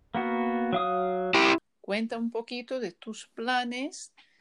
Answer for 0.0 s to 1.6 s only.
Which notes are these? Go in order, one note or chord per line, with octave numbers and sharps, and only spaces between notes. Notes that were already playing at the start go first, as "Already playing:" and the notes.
A#3 B3 F#4
F#3 F5 D#6
E4 G4